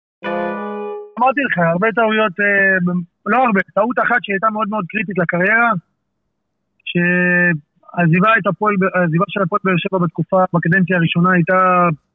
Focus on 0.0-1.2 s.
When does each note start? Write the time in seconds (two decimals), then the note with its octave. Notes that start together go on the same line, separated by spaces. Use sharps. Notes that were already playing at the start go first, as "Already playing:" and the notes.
0.24 F3 G#3 B4 D5
0.55 G#4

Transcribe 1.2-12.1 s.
אמרתי לך, הרבה טעויות, אה, לא הרבה, טעות אחת שהייתה מאוד מאוד קריטית לקריירה, שעזיבה הפועל, של הפועל באר שבע בתקופה, בקדנציה הראשונה הייתה